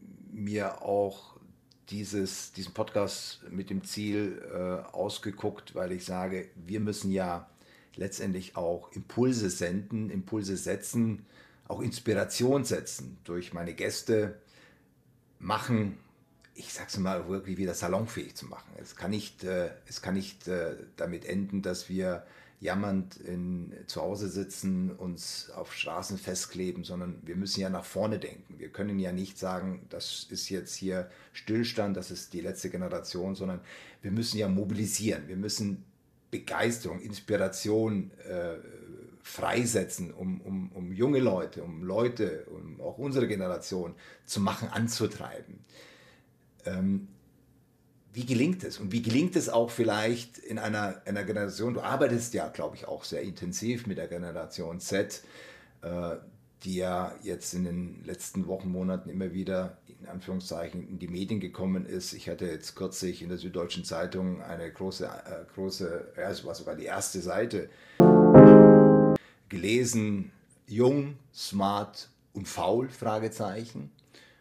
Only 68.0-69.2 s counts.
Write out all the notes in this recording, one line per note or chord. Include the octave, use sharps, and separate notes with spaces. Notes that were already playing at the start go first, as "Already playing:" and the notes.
Already playing: D3 F3 A3 D4 F#4
D#3 G#3 C4 D#4 G4